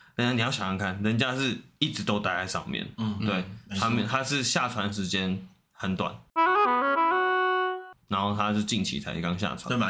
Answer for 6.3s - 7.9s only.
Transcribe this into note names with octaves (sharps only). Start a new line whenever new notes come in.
E4
F#4
G#4
B3
C#4
E4
F#4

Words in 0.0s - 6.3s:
人家你要想想看，人家是一直都待在上面，嗯，对，他们他是下船时间很短。